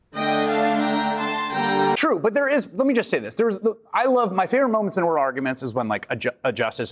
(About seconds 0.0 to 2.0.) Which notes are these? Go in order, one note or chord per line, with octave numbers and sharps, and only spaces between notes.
D3 A3 D4 D#5 G5
F5 A5
G5 A#5
A5 C6
D3 G3 A#3 G5 A#5